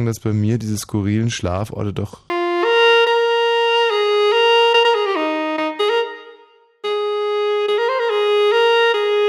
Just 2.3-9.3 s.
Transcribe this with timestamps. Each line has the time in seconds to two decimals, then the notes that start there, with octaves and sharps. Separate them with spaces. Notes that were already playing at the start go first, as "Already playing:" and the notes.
Already playing: F4
2.64 A#4
3.07 A#4
3.90 G#4
4.32 A#4
4.74 A#4
4.85 A#4
4.95 G#4
5.06 G4
5.16 D#4
5.58 D#4
5.79 G#4
5.89 A#4
6.84 G#4
7.68 G#4
7.78 A#4
7.89 C5
8.00 A#4
8.10 G#4
8.52 A#4
8.94 G#4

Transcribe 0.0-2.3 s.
dass bei mir diese skurrilen Schlaforte doch